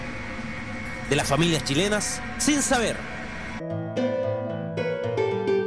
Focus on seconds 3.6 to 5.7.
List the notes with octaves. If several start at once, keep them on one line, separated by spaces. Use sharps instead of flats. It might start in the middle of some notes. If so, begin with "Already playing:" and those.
Already playing: E3 C#5 D#5
A2
B3 C5 D5
A2
E3
A#3 B4 C#5
A#2
G4 A4
G3
G4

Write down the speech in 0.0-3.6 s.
de las familias chilenas sin saber